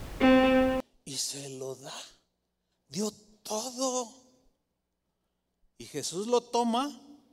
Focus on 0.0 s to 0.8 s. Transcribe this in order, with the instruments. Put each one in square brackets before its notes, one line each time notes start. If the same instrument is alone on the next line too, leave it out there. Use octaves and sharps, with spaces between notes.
[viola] C4